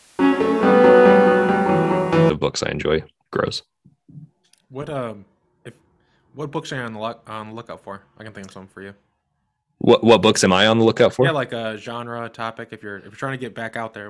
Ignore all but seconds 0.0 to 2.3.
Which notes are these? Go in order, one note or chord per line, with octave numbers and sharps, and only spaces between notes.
F#3 C#4
A3
G3 B3
F#3
G3
F#3
G3
F#3
E3
F#3
E3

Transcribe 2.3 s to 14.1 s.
of books I enjoy grows. What um, if What books are you on the look on the lookout for? I can think of some for you. What what books am I on the lookout for? Yeah, like a genre topic. If you're if you're trying to get back out there,